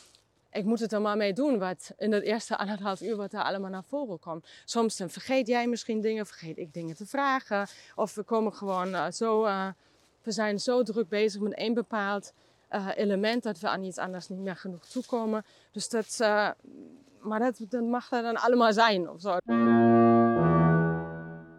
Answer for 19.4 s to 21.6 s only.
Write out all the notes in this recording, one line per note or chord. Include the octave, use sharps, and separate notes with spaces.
A#2 A#3
A#2 A#3
E2 E3